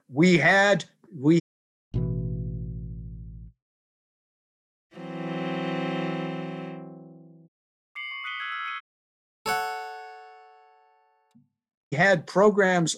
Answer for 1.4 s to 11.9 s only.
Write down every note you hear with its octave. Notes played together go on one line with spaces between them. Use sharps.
A1 B2 E3
E3 F#3 C4
D6 C7 C#7 F#7
C#6
D#6 F#6 B6 C#7 D#7 G7
E6 F#6 G#6 F#7
E6 F6
C#7 D#7
A4 C#5 F#5